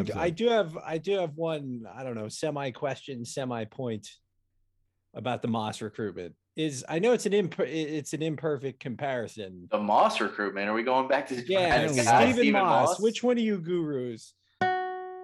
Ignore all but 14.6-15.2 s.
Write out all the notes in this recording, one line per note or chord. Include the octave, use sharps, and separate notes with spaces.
F#4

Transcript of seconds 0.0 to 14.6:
episode. I do have. I do have one. I don't know. Semi question, semi point about the Moss recruitment. Is I know it's an imp- it's an imperfect comparison. The Moss recruitment. Are we going back to Yeah, Brad's Stephen Moss. Which one of you gurus?